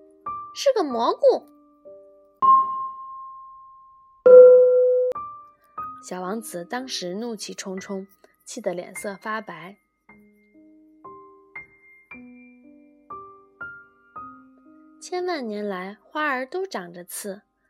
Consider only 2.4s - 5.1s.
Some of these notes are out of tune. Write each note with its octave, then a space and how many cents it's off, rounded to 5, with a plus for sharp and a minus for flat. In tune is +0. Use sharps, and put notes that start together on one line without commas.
C6 +25
B4 +25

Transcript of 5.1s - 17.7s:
小王子当时怒气冲冲，气得脸色发白。千万年来，花儿都长着刺；